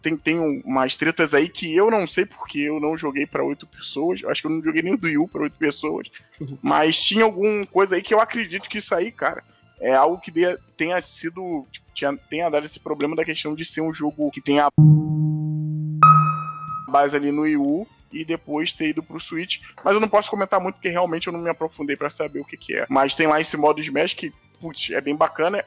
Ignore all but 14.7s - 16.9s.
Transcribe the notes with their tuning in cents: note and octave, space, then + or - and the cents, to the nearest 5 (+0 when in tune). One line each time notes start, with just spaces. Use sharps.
D#3 -25
D#6 +30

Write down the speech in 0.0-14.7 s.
Tem, tem umas tretas aí que eu não sei porque eu não joguei para oito pessoas. Eu acho que eu não joguei nem do Wii U pra oito pessoas. Mas tinha alguma coisa aí que eu acredito que isso aí, cara, é algo que tenha sido. Tipo, tinha, tenha dado esse problema da questão de ser um jogo que tem a